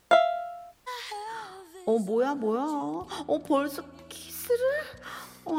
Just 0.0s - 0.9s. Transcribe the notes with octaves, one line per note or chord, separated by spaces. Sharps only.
E5 F5